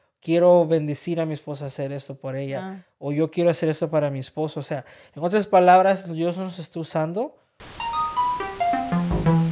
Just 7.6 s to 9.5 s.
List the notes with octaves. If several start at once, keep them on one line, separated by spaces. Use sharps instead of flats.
A#5
D#6
B5
G4
F5
C4
F3
G#1
E3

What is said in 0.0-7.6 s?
Quiero bendecir a mi esposa hacer esto por ella. Ah. O yo quiero hacer esto para mi esposo. O sea, en otras palabras, Dios nos está usando,